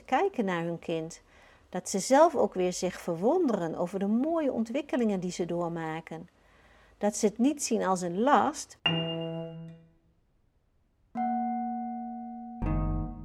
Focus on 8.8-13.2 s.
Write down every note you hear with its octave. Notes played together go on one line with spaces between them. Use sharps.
E3 F7
A#3 F#5
F#1 G#2 D#3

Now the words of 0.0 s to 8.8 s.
kijken naar hun kind. Dat ze zelf ook weer zich verwonderen over de mooie ontwikkelingen die ze doormaken. Dat ze het niet zien als een last,